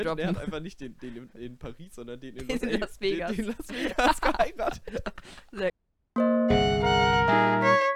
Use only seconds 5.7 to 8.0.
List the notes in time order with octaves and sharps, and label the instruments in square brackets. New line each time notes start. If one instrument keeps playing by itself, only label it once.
[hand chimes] A#3 C5 D#5
[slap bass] G1 C2 [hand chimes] G#4 E5 [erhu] F#5
[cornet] A#4 [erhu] F#5
[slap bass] A#2 G3 [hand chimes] D#4 E5 [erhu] G#4
[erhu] C#5 [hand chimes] B6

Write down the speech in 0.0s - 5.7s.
droppen. Er hat einfach nicht den, den in, in Paris, sondern den in Los, in Las Vegas. Den, den Las Vegas geheiratet. Der